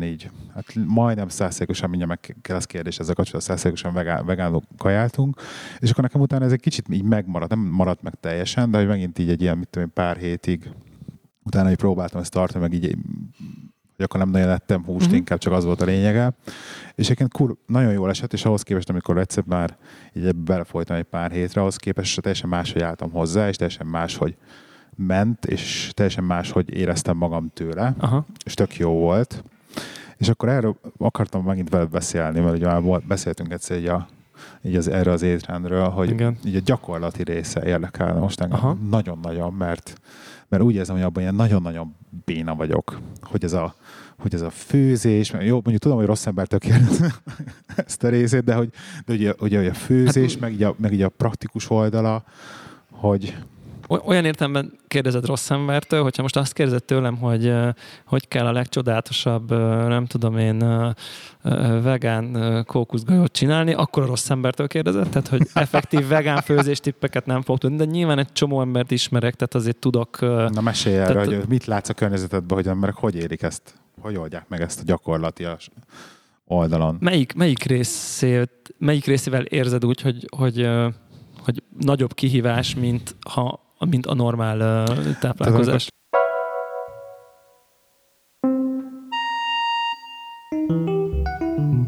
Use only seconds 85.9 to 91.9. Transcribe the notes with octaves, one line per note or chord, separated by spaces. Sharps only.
B4 C#5 E5 F#5 B5 F6
C4
A#5
D#4
E3
G4
C#2
F#5
E4
D3
B2